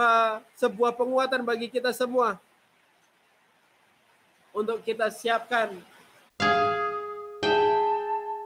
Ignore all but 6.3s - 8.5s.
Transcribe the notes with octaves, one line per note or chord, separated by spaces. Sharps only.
G#4 F5 D#6
G#4 E5 G5 A5